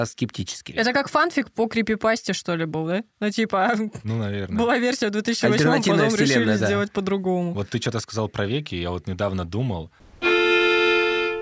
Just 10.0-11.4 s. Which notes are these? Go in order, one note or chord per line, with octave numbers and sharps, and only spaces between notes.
F4 A4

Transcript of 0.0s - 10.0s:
скептически. Это как фанфик по крипипасте, что ли, был, да? Ну, типа, Ну, наверное. была версия в 2008, Альтернативная потом решили вселенная, да. сделать по-другому. Вот ты что-то сказал про веки, я вот недавно думал,